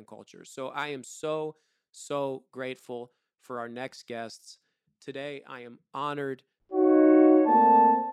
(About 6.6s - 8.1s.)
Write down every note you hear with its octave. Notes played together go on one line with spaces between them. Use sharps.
D#4 F4 F#4 C#5
A3 A#3 C4 C5 D5 A5